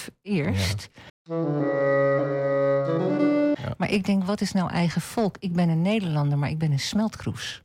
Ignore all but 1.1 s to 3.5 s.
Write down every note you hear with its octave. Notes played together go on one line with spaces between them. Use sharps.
E3
D3
C#3
D3
C#3
E3
F#3
D4
D4